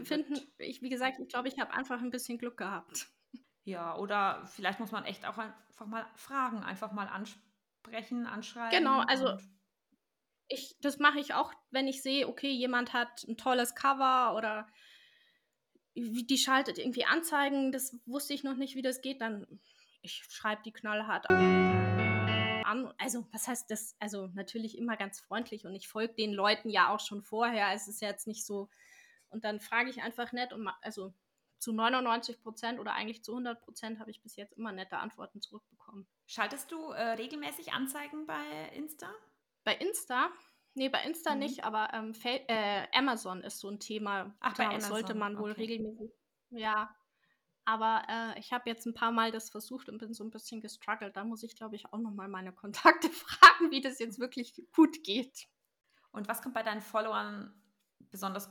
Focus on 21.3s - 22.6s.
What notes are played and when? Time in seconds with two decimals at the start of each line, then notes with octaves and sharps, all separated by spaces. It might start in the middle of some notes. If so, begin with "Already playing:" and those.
Already playing: F#2 F#4
21.40 F#3
21.70 G#2
21.98 A3
22.27 A3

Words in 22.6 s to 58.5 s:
an. Also, was heißt das? Also, natürlich immer ganz freundlich und ich folge den Leuten ja auch schon vorher. Es ist ja jetzt nicht so. Und dann frage ich einfach nett und also zu 99 Prozent oder eigentlich zu 100 Prozent habe ich bis jetzt immer nette Antworten zurückbekommen. Schaltest du äh, regelmäßig Anzeigen bei Insta? Bei Insta? Nee, bei Insta mhm. nicht, aber ähm, äh, Amazon ist so ein Thema. Ach, da bei Amazon. sollte man wohl okay. regelmäßig. Ja, aber äh, ich habe jetzt ein paar Mal das versucht und bin so ein bisschen gestruggelt. Da muss ich, glaube ich, auch nochmal meine Kontakte fragen, wie das jetzt wirklich gut geht. Und was kommt bei deinen Followern besonders